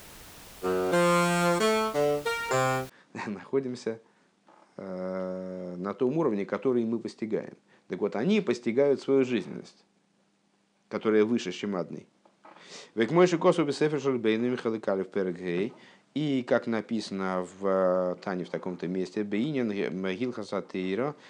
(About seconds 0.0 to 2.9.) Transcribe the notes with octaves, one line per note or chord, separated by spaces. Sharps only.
F#2
F3
A3
D3
A#4
C3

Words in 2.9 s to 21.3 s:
находимся э, на том уровне, который мы постигаем. Так вот, они постигают свою жизненность которая выше, чем адный. Век мой шикосу бесефер бейны михаликалев перегей. И, как написано в э, Тане в таком-то месте, Бейнин Гилхасатейра